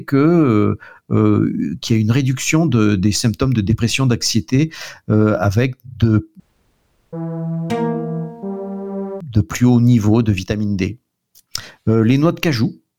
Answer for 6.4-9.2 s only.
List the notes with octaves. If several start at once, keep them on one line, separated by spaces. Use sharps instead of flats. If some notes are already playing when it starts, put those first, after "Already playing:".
E3
A#3
G3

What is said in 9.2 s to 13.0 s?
de, plus hauts niveaux de vitamine D. les noix de cajou